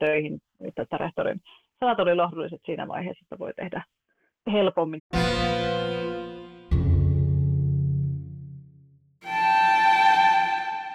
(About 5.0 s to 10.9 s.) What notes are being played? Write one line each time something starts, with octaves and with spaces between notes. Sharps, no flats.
A#1 F3 A#3 B3 F4
F2 C#3
G5 A5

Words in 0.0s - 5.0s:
töihin, että rehtorin sanat oli lohdulliset siinä vaiheessa, että voi tehdä helpommin